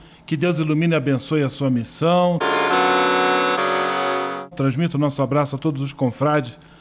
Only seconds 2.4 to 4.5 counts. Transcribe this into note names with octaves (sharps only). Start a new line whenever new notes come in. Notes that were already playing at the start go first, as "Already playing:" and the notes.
Already playing: F#2 D3 G#3 F4
F#2 D3 F#3 B3
F#2 C#3 F#3 B3 D4